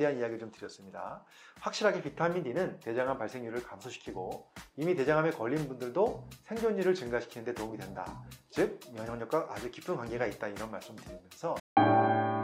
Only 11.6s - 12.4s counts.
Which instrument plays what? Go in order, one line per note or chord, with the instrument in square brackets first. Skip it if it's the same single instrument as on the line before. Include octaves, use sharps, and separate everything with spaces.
[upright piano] A2 G3 D4 G5